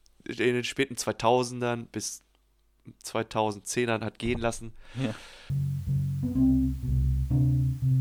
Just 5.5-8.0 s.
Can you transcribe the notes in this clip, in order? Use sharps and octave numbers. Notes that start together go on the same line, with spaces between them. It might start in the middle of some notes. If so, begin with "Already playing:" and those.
Already playing: F#2 C#3
F#2 C#3
B3
C2 B2 C4
C2 B2
D2 C3 D4
C3